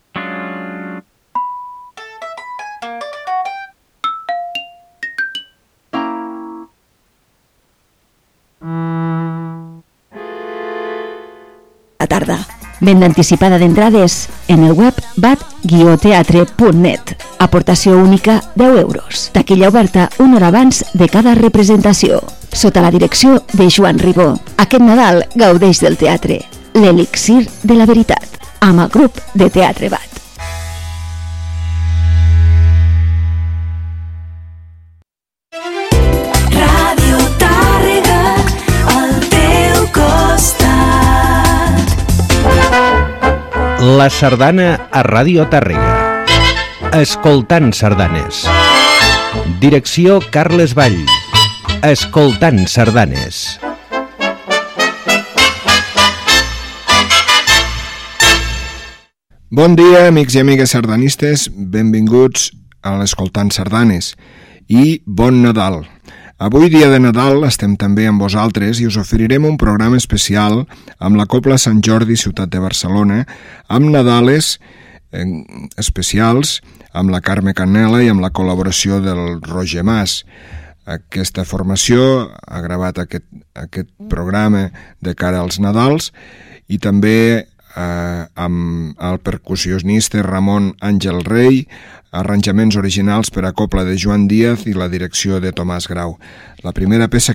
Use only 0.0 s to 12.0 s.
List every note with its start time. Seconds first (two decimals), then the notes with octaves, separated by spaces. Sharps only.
0.16 F#3 G#3 C#4 D4 F4
1.35 B5
1.97 A4
2.22 E5
2.37 B5
2.59 G#5
2.82 A#3
3.01 D5
3.13 D5
3.27 F#4
3.45 G5
4.04 E6
4.29 F5
4.55 F7
5.03 A#6
5.18 G6
5.35 F#7
5.93 A#3 C#4 E4 F5 G5 A#5
8.65 E3
10.13 A3 F4 F#4 G#4 A4 B4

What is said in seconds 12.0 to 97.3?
la tarda. Venda anticipada d'entrades en el web bat-teatre.net. Aportació única 10 euros. Taquilla oberta una hora abans de cada representació. Sota la direcció de Joan Ribó. Aquest Nadal gaudeix del teatre. L'elixir de la veritat. Amb el grup de Teatre Bat. La sardana a Ràdio Tàrrega. Escoltant sardanes. Direcció Carles Vall. Escoltant sardanes. Bon dia, amics i amigues sardanistes, benvinguts a l'Escoltant Sardanes i bon Nadal. Avui, dia de Nadal, estem també amb vosaltres i us oferirem un programa especial amb la Copla Sant Jordi, ciutat de Barcelona, amb Nadales eh, especials, amb la Carme Canela i amb la col·laboració del Roger Mas. Aquesta formació ha gravat aquest, aquest programa de cara als Nadals i també eh, amb el percussionista Ramon Àngel Rey, arranjaments originals per a copla de Joan Díaz i la direcció de Tomàs Grau. La primera peça